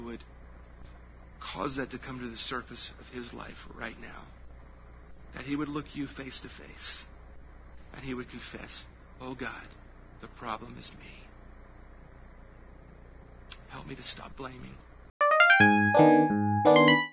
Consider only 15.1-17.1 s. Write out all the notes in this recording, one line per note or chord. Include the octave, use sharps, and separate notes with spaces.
D5
D#5
F5
G5
G#2 G#5
D#3 B3 D4
G#2
D#3 B3 D4
C6
B5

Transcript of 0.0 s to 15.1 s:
would cause that to come to the surface of his life right now. That he would look you face to face. And he would confess, Oh God, the problem is me. Help me to stop blaming.